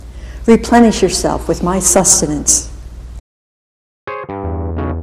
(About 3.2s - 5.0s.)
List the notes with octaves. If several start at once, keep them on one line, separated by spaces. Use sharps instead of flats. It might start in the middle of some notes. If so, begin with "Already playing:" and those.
G#4 C5 C#5
G2
E2
B1 C#3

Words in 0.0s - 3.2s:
Replenish yourself with my sustenance.